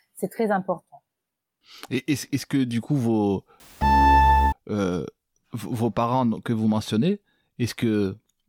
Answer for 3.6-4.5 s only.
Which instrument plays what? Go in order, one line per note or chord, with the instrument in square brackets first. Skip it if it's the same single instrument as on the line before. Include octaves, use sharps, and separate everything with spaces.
[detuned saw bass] C#2 [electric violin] A5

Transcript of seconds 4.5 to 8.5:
euh, vos parents que vous mentionnez est-ce que